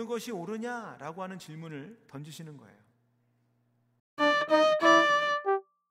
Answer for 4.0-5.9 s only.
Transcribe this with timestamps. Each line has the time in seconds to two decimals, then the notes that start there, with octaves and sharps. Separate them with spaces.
4.19 D4 D5
4.51 D#4 D#5
4.82 E4 D5
5.46 G4